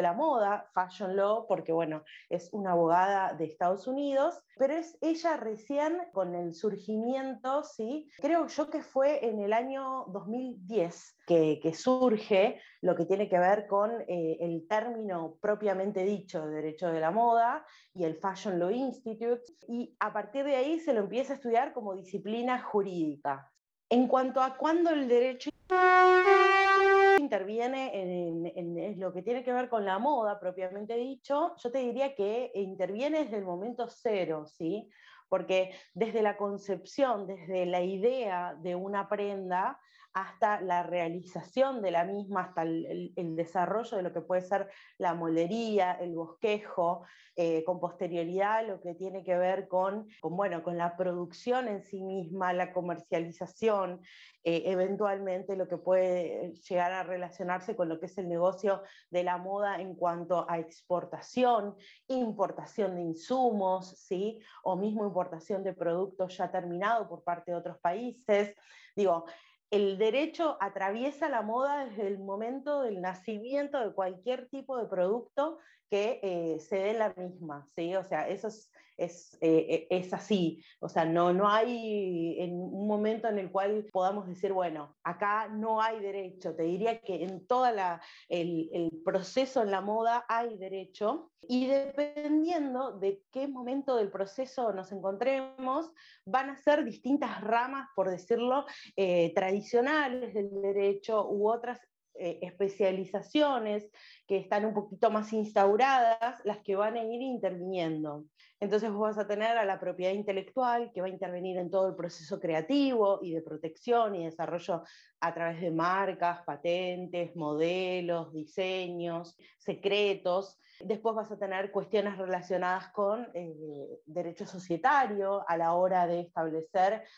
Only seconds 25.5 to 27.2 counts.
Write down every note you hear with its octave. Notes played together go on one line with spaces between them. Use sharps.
F#4
G4
G4